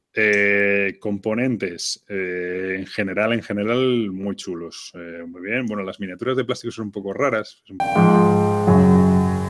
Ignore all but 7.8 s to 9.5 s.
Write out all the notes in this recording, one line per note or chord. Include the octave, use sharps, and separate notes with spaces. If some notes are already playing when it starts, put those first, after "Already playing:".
Already playing: G5
G#2 F3
F#2 C#3 F#3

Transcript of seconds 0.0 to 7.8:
Eh, componentes, eh, en general, en general, muy chulos. Eh, muy bien. Bueno, las miniaturas de plástico son un poco raras.